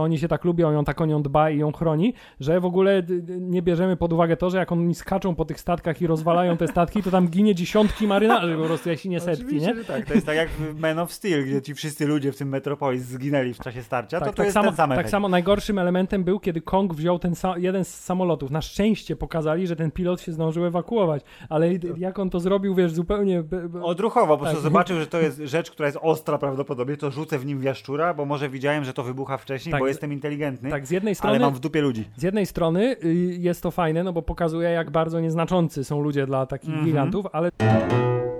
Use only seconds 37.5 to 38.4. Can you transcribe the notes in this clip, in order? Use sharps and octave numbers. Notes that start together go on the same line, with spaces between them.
A2
F#2
F2
B2